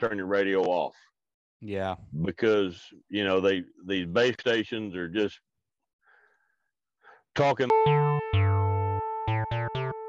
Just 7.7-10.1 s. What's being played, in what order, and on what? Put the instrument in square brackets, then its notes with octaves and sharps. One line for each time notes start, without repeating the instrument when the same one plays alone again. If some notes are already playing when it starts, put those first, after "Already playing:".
Already playing: [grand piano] A4
[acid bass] D3
G2
A2
A#2
C3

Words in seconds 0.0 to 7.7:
turn your radio off Yeah. because you know they these base stations are just talking